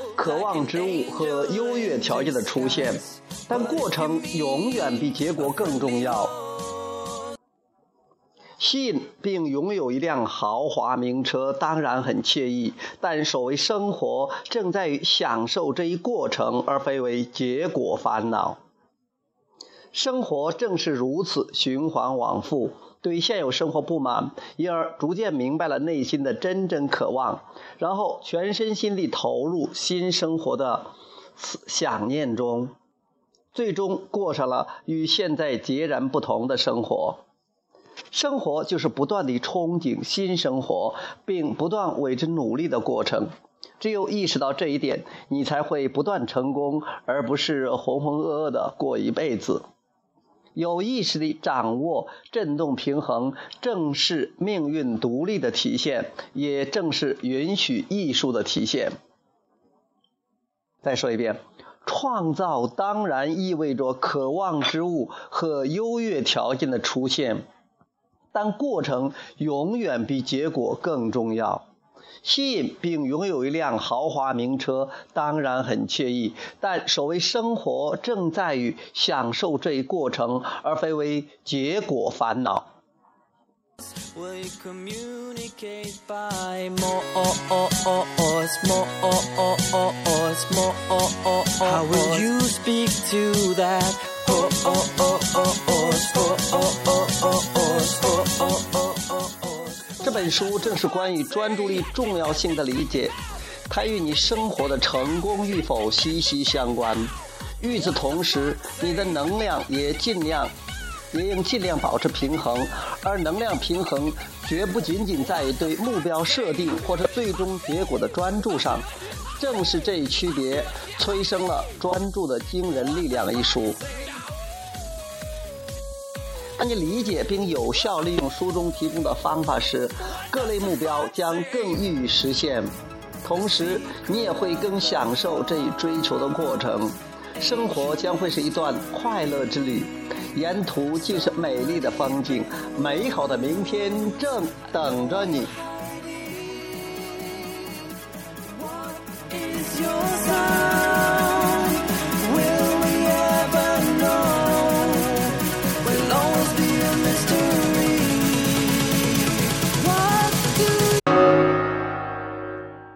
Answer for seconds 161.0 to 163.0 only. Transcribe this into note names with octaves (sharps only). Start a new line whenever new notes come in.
G#1 D#3 C#4 F#4 C#5 D#6